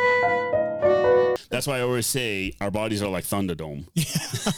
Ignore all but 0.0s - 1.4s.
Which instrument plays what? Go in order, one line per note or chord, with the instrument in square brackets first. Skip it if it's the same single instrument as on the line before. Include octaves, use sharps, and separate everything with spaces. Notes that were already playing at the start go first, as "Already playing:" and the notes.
Already playing: [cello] B4
[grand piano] F5
D#5
[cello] F#4 [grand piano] D5
[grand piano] B4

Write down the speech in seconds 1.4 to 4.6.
That's why I always say our bodies are like Thunderdome.